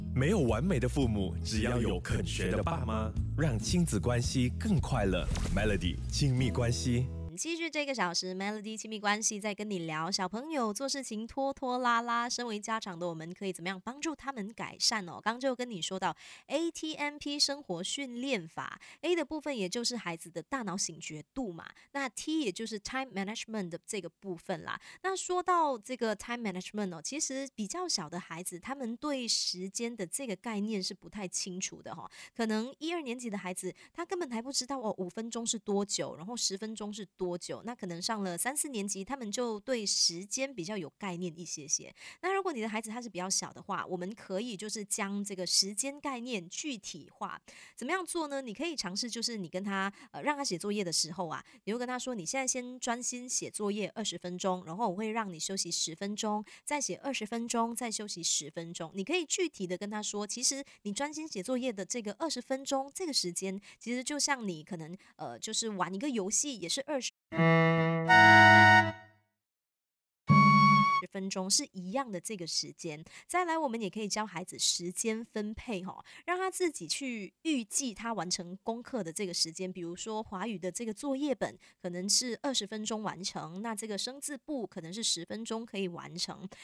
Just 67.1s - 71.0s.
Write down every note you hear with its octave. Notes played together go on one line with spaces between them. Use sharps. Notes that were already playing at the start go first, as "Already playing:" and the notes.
E3
G#2 E4 F#5 A#5
D3 G3 G#3 C#6